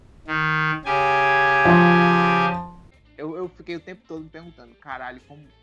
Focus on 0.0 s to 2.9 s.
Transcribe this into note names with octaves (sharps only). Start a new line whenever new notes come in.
D#3
C#3 G4 G#5
F3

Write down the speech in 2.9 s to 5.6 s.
Eu, eu fiquei o tempo todo me perguntando, caralho, como,